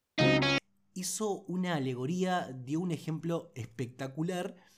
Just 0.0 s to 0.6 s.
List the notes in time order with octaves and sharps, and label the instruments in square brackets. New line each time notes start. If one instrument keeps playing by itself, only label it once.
[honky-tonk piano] C#2 C#3 F#3 C4 [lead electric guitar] D#4
[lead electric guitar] C#4